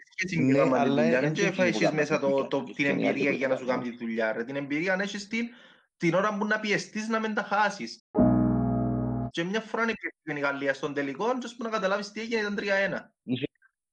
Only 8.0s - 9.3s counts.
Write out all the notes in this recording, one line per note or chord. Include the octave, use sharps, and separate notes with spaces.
B1 B2 G#3 D#4 G#4